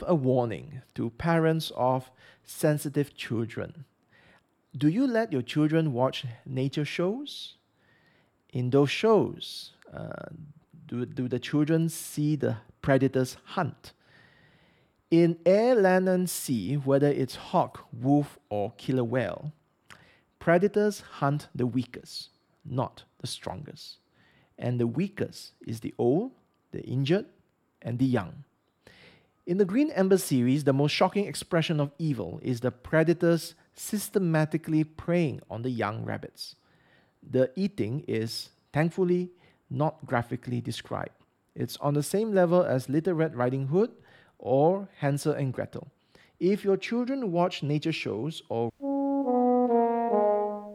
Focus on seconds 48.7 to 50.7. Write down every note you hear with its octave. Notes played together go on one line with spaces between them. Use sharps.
C#4
B3
A#3
G#3